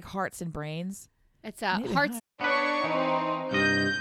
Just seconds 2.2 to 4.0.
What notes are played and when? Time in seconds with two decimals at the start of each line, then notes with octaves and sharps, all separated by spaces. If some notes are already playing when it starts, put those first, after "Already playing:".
2.41 B3 D4 B4 C#5 C#6
2.84 E3 C4 D#4
3.51 C2 G2 D#5 G6